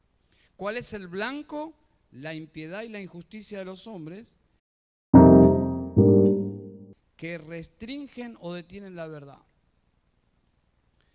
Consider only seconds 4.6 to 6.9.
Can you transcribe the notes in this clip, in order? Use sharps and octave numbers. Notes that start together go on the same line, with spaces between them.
F2 C3 G3 A#3 D#4
G#2 G3 A#3 D4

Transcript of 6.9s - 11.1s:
que restringen o detienen la verdad.